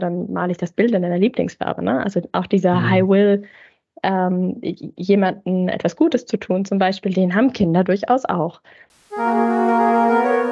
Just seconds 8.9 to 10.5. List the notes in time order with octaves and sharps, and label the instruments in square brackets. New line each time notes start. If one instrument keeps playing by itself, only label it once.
[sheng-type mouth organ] G#4
[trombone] A#3 [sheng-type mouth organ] A#4
[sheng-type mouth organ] F#4
G#4
F#4
A#4
G#4
A#4
[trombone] B3 [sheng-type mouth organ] A#4
[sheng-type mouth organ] C#5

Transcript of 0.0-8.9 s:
Dann male ich das Bild in deiner Lieblingsfarbe. Ne? Also auch dieser mhm. High Will ähm, jemanden etwas Gutes zu tun, zum Beispiel, den haben Kinder durchaus auch.